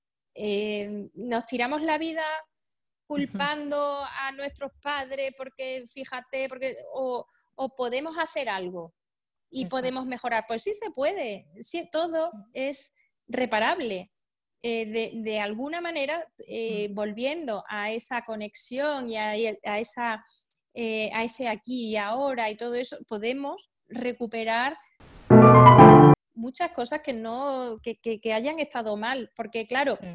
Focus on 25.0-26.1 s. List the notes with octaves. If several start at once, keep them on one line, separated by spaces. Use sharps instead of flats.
B2 A3
D6
C6
B5
D3 F3 A3 G5